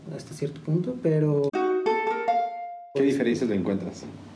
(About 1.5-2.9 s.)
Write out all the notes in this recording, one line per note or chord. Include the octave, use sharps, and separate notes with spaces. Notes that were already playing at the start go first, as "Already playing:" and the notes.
D#4 F#4
A4
A4 A#4
F5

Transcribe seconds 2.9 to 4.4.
¿Qué diferencias le encuentras?